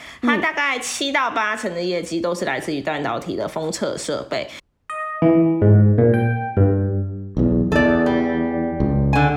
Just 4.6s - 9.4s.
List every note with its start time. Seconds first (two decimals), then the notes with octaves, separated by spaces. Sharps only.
4.90 D#5
5.22 E3
5.62 G#2
5.98 A#2
6.14 G5
6.57 G2
7.37 B1 E2
7.72 E2 A4 D5
8.06 G3
8.80 C#2
9.13 D3 G#5